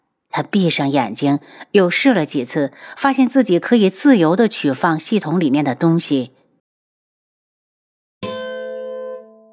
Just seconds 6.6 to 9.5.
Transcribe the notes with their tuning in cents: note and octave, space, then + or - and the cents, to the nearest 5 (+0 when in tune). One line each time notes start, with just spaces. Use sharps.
A3 +0 C5 -30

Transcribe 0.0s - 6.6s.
他闭上眼睛，又试了几次，发现自己可以自由的取放系统里面的东西。